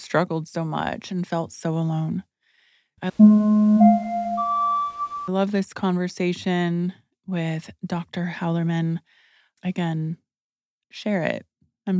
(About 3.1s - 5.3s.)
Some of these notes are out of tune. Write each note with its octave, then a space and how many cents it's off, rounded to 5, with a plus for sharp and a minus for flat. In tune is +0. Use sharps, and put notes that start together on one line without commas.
G#3 +30
F5 -5
D6 -20